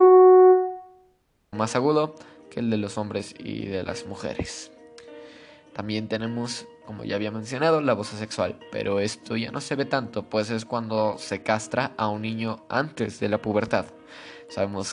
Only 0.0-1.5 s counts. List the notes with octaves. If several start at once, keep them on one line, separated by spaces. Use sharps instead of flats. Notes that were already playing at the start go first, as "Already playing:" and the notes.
Already playing: F#4